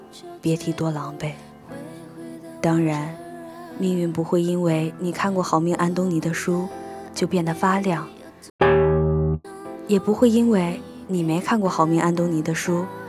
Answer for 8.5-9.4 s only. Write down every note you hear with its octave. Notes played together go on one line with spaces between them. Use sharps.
D#2 G4 C#5 G#5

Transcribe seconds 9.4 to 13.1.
也不会因为你没看过好命安东尼的书